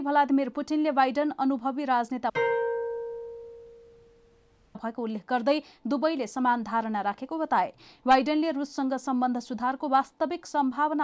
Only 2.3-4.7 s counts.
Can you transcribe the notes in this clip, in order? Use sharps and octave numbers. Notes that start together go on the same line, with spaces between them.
A#4 C5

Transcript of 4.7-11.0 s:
भएको उल्लेख गर्दै दुवैले समान धारणा राखेको बताए। बाइडनले रुससँग सम्बन्ध सुधारको वास्तविक सम्भावना